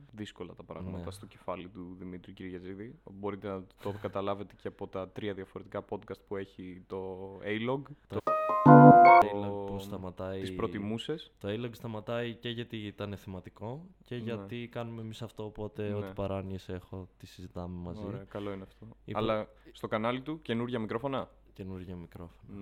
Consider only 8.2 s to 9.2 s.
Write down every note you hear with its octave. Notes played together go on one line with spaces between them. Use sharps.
D#5
C6
D3 B3 F4 B4 A5
C5 A#5 C#6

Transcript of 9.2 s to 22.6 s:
A-Log που σταματάει- τις προτιμούσες. Το A-Log σταματάει και γιατί ήταν θεματικό και Ναι. γιατί κάνουμε εμείς αυτό. Οπότε Ναι. ό,τι παράνοιες έχω, τις συζητάμε μαζί. Ωραία, καλό είναι αυτό. Είπα- Αλλά στο κανάλι του καινούργια μικρόφωνα; Καινούργια μικρόφωνα.